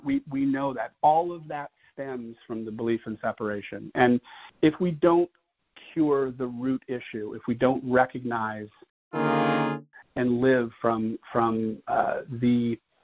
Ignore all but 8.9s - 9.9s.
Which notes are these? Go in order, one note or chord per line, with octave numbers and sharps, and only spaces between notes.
D3 D#3 A#3 C#4 F4 G#4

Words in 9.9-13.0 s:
and live from from uh, the